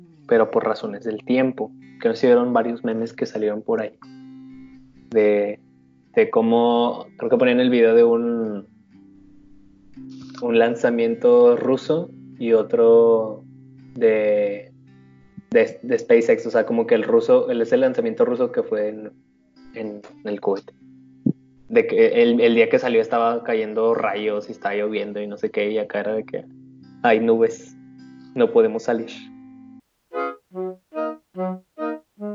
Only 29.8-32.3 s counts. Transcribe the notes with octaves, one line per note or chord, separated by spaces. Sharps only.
C#4 F4 G#4 B4
F#3
A#3 D#4 A#4 D#5
F#3
A#3 D#4 A#4 D#5
G#3